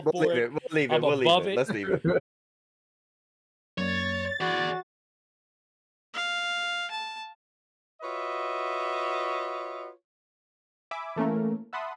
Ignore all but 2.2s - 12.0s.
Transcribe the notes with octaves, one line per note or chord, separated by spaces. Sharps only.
F#2 A#3 C#5 D5 A6
E3 F#4 G#4 D5
F5
A5
F4 F#4 B4 C#5 D#5 E5
E5 G#5 B5 D6
E3 A3 A#3 C#4 A#4
E5 F#5 A5 B5 C6 D#6